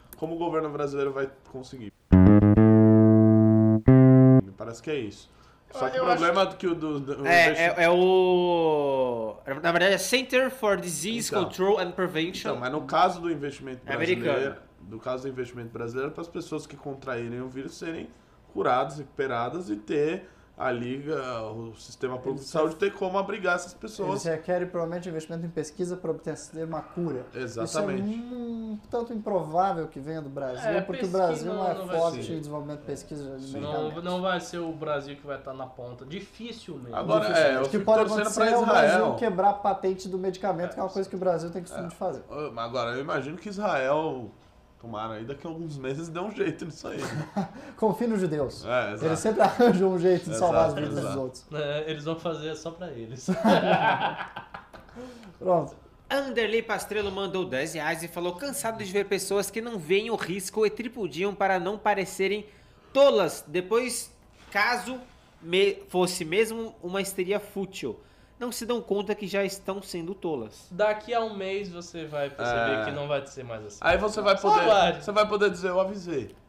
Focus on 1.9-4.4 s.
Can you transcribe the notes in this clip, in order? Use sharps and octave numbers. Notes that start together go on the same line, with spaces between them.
F#2
G#2
G#2
A2
C3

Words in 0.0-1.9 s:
como o governo brasileiro vai conseguir?